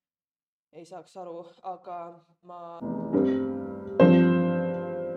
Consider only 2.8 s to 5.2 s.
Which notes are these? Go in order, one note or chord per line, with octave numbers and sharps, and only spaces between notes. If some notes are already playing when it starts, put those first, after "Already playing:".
Already playing: F1 E2
G2 G3 C4
G2 F3 C4 C5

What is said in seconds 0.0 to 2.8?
ei saaks aru, aga ma